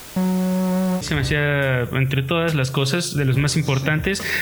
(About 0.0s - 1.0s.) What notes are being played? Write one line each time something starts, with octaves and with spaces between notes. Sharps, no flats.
F#3